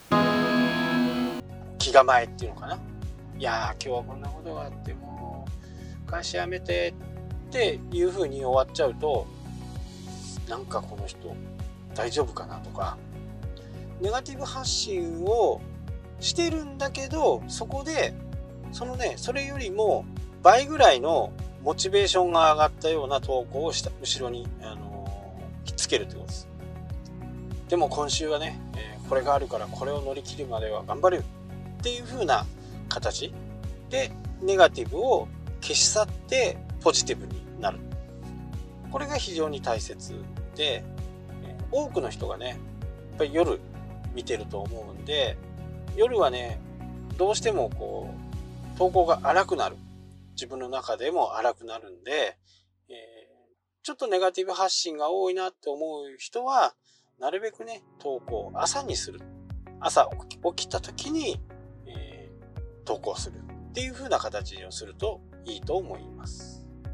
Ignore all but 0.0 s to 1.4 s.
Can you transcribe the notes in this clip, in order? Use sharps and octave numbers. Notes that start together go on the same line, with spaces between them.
E3 G#3 B3 F4 D#5 G#5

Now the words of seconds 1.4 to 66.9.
気構えっていうのかな。いやー、今日はこんなことがあって、もう、会社辞めてっていう風に終わっちゃうと、なんかこの人大丈夫かなとか、ネガティブ発信をしてるんだけど、そこでそのね、それよりも倍ぐらいのモチベーションが上がったような投稿をした後ろに、あのー、ひっつけるってことです。でも今週はね、えー、これがあるからこれを乗り切るまでは頑張るっていう風な形でネガティブを消し去ってポジティブになる。これが非常に大切で、多くの人がね、やっぱり夜見てると思うんで、夜はね、どうしてもこう、投稿が荒くなる。自分の中でも荒くなるんで、えー、ちょっとネガティブ発信が多いなって思う人は、なるべくね、投稿を朝にする。朝起きた時に、えー、投稿するっていう風な形をするといいと思います。